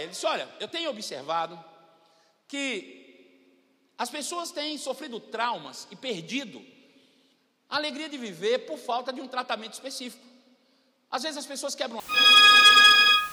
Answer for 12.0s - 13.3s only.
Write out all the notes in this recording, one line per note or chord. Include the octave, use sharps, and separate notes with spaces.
D#6 G#6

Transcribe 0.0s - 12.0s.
Ele disse: Olha, eu tenho observado que as pessoas têm sofrido traumas e perdido a alegria de viver por falta de um tratamento específico. Às vezes as pessoas quebram